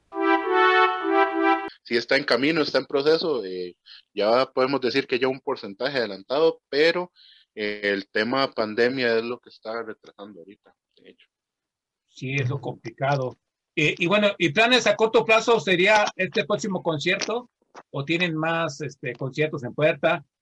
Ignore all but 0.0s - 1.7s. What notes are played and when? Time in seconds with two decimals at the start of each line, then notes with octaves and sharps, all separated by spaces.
0.14 E4 G4
0.43 F#4 A4
1.02 E4 G4
1.32 E4 G4